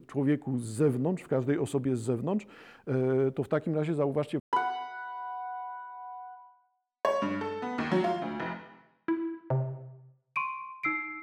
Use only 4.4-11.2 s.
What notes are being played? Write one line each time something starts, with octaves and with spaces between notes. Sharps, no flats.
F#5 B5
C#5
G2
A4
B3
D#2
F#3
F4
D2
F1
E4
C3
C6 C#6 D7 D#7
D#4 E6 C7 D7